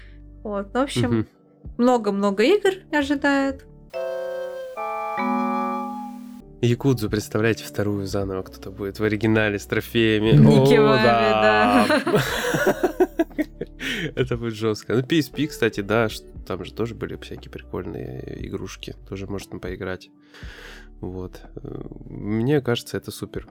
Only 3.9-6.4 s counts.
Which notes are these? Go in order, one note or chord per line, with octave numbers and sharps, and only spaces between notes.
F#3 C5 E5
A3 G#5 D6
F#3 G#3 B3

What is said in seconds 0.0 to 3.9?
Вот, в общем, много-много игр ожидают.